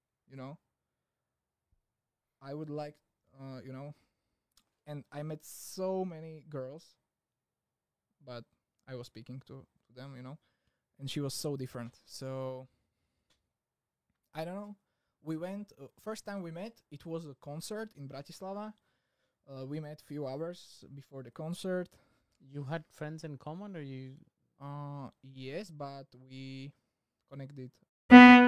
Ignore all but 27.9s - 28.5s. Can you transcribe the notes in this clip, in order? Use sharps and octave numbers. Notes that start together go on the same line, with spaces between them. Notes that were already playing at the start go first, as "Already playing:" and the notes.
B3